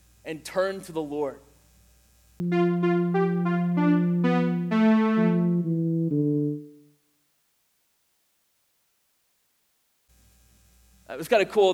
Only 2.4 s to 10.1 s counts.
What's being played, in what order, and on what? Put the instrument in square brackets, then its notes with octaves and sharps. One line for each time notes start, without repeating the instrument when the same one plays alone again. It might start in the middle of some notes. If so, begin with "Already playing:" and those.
Already playing: [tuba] F3
[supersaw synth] F4
F4
G4
F4
D4
B3
A3
[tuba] F3
E3
D3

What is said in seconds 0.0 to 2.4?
and turned to the Lord.